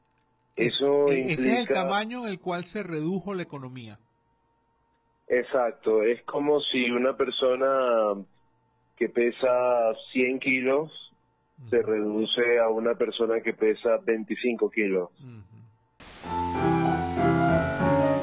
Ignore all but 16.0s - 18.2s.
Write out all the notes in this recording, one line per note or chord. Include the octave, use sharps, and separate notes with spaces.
F2 A5
C3 E3 G3 G5
G#5
G5
F2 F#5
C3 E3 G3 F5
F5
F#1 E5
F#2 D3 F#3
D#5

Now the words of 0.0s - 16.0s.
Eso Ese es el tamaño en el cual se redujo la economía. Exacto, es como si una persona que pesa 100 kilos se reduce a una persona que pesa 25 kilos.